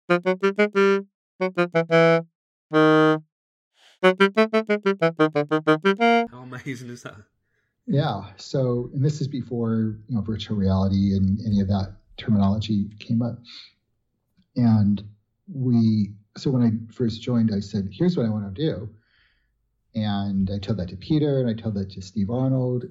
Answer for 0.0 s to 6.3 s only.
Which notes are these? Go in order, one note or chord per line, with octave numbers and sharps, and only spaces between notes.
F3
F#3
G3
G#3
G3
F#3
F3
E3
E3
D#3
F#3
G3
A3
A3
G#3
G3
E3
D#3
D3
D#3
D#3
G3
A#3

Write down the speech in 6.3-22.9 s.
How amazing is that? Yeah. So, and this is before you know virtual reality and any of that terminology came up. And we, so when I first joined, I said, "Here's what I want to do." And I told that to Peter and I told that to Steve Arnold.